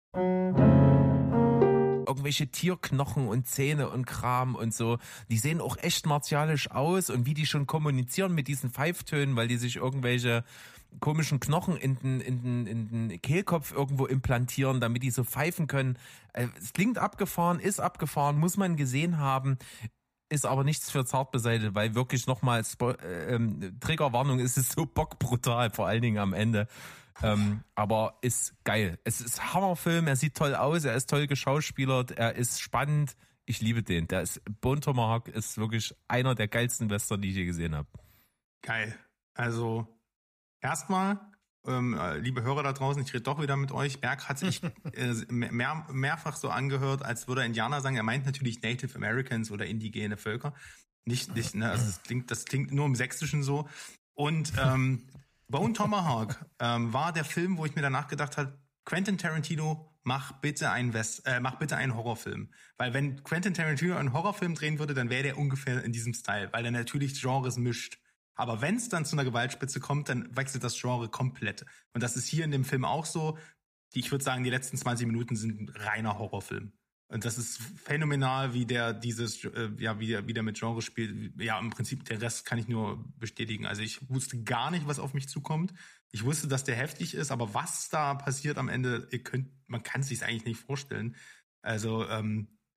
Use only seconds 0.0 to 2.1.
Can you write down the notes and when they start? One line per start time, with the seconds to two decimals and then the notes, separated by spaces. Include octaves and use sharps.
0.15 F#3
0.55 F2 G#2 C#3 A3 C4
1.29 C#3 A#3
1.61 G4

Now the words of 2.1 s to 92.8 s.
irgendwelche Tierknochen und Zähne und Kram und so. Die sehen auch echt martialisch aus und wie die schon kommunizieren mit diesen Pfeiftönen, weil die sich irgendwelche komischen Knochen in den, in den, in den Kehlkopf irgendwo implantieren, damit die so pfeifen können. Äh, Es klingt abgefahren, ist abgefahren, muss man gesehen haben ist aber nichts für Zartbeseite, weil wirklich nochmal äh, ähm, Triggerwarnung ist es so bockbrutal, vor allen Dingen am Ende. Ähm, aber ist geil. Es ist Hammerfilm, er sieht toll aus, er ist toll geschauspielert, er ist spannend. Ich liebe den. Der ist Bone Tomahawk ist wirklich einer der geilsten Western, die ich je gesehen habe. Geil. Also erstmal, ähm, äh, liebe Hörer da draußen, ich rede doch wieder mit euch. Berg hat sich äh, mehr, mehrfach so angehört, als würde er Indianer sagen. Er meint natürlich Native Americans oder indigene Völker. Nicht, nicht, ne, also das klingt, das klingt nur im Sächsischen so. Und ähm, Bone Tomahawk ähm, war der Film, wo ich mir danach gedacht habe, Quentin Tarantino, mach bitte einen West, äh, mach bitte einen Horrorfilm. Weil wenn Quentin Tarantino einen Horrorfilm drehen würde, dann wäre der ungefähr in diesem Style, weil er natürlich Genres mischt. Aber wenn es dann zu einer Gewaltspitze kommt, dann wechselt das Genre komplett. Und das ist hier in dem Film auch so. Ich würde sagen, die letzten 20 Minuten sind ein reiner Horrorfilm. Und das ist phänomenal, wie der dieses, äh, ja, wie der, wie der mit Genre spielt. Ja, im Prinzip, den Rest kann ich nur bestätigen. Also ich wusste gar nicht, was auf mich zukommt. Ich wusste, dass der heftig ist, aber was da passiert am Ende, ihr könnt, man kann es sich eigentlich nicht vorstellen. Also, ähm,